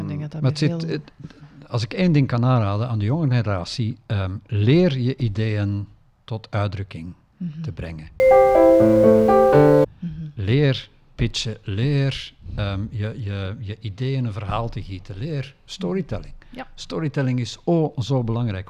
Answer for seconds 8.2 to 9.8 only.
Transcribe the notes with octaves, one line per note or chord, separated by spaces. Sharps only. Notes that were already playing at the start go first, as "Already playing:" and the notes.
Already playing: C5
G4
E4
A2
A3
G4
D3